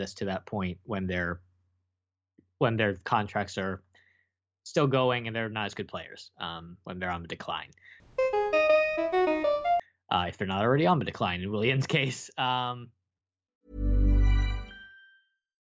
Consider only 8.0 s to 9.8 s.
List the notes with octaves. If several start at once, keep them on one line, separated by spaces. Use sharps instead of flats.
C5
G#4
D#5
D#5
E4
F#4
D#4
D5
F5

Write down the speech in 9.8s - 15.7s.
Uh, if they're not already on the decline in Willian's case. Um,